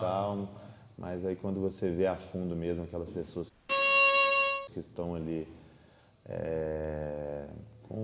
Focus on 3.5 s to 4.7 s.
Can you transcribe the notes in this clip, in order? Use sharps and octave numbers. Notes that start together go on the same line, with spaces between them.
C#5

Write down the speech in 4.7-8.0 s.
que estão ali é, com